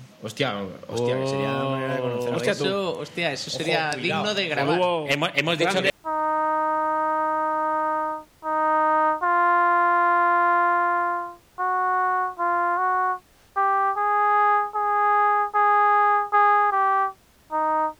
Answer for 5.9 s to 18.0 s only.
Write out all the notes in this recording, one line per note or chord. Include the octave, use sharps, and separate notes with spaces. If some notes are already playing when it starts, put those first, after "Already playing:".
D#4
D#4
F4
F#4
F4
F#4
G4
G#4
G#4
G#4
G#4
G4
D#4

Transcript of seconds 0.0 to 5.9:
Hostia, hostia, que sería una manera de conocerlo. Hostia. Eso, hostia, eso sería Ojo, digno de grabar. Hemos, hemos dicho Grande.